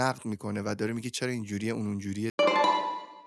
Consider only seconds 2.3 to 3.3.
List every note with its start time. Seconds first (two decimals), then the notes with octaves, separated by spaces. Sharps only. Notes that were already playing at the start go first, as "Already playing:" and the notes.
2.39 D5
2.47 C5
2.56 A5
2.64 B5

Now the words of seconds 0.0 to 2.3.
نقد می‌کنه و داره میگه چرا اینجوریه اون اونجوریه.